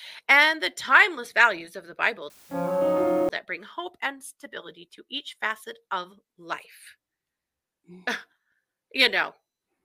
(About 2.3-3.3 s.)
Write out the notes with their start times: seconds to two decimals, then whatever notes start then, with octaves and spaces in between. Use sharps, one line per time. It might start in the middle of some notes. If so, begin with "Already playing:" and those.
2.51 F3 C#4
2.66 F#3
2.81 D#4
2.96 F4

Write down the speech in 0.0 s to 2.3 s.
and the timeless values of the Bible